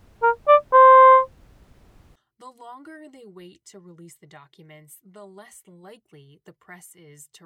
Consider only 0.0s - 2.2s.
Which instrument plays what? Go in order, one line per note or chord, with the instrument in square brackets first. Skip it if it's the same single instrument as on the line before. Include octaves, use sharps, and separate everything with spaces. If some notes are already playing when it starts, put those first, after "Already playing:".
[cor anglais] A#4
D5
C5